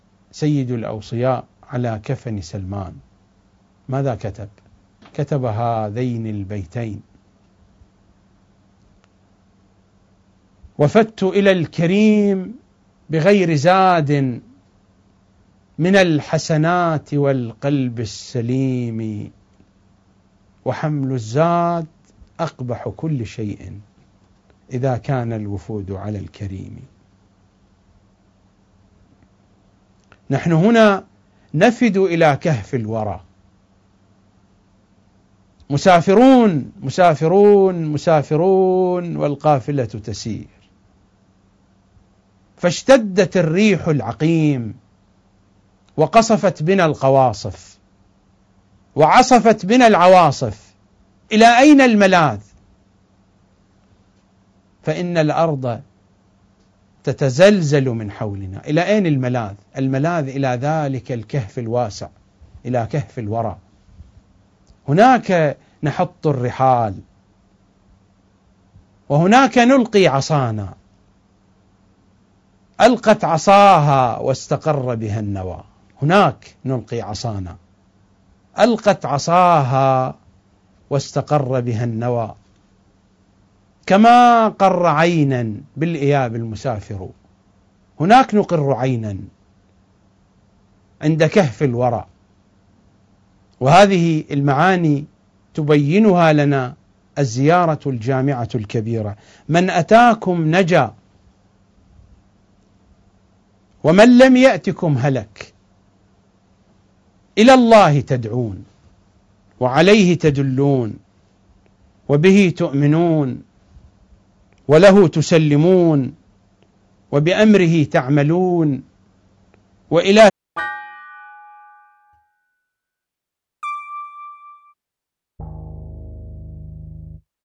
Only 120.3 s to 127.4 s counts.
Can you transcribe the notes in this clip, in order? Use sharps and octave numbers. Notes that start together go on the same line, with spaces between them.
G#5 D6 F#6 G6 A#6
D6
G#1 D#2